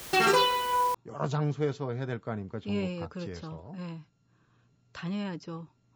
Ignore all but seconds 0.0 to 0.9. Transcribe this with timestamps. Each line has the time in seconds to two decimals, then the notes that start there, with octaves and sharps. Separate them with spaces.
0.13 F#4
0.20 A3
0.27 G4
0.33 B4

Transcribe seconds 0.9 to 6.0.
여러 장소에서 해야 될 거 아닙니까? 전국 예, 예, 각지에서. 그렇죠. 예. 다녀야죠.